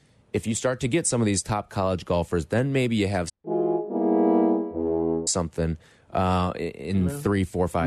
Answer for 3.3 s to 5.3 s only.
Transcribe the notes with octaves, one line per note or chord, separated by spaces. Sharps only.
E3 G#3 F4 F#4 G#4
G3 A#3 B3 E4 G#4
E2